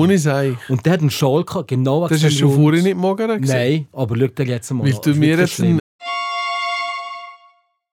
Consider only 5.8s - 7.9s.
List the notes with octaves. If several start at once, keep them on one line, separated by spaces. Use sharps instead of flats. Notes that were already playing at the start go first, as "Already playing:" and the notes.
F5 C#6